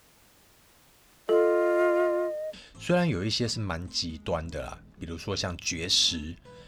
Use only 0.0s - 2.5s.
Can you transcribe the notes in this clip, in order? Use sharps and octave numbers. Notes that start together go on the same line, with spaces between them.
F4 A4 D#5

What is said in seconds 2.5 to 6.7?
虽然有一些是蛮极端的啦，比如说像绝食。